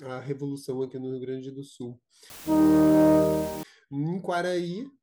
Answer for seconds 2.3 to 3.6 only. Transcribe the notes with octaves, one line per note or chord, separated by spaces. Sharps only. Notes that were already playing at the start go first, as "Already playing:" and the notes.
D#2 D#3 G3 D#4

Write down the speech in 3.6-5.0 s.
em Quaraí,